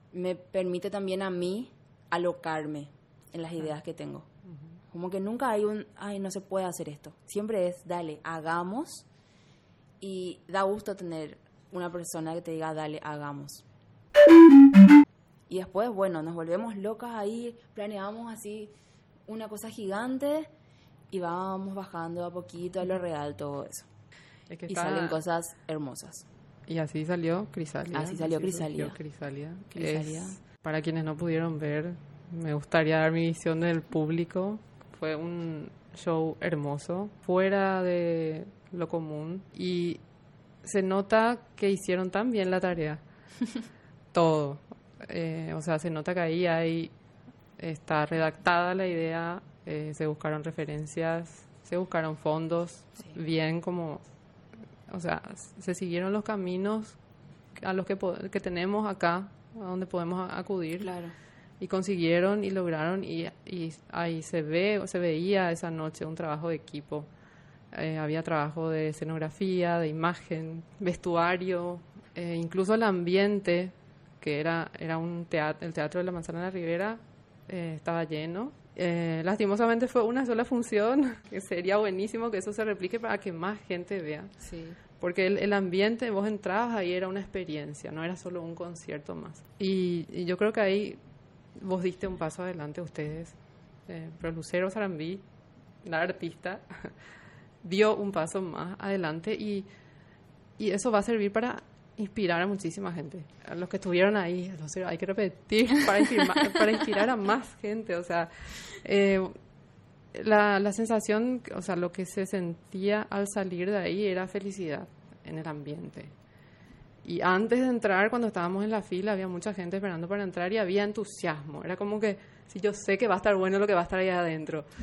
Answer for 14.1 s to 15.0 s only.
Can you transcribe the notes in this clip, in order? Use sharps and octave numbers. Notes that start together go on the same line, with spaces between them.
D5
E4
C#4
G3
D4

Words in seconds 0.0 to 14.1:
me permite también a mí alocarme en las ideas que tengo. Como que nunca hay un, ay, no se puede hacer esto. Siempre es, dale, hagamos. Y da gusto tener una persona que te diga, dale, hagamos.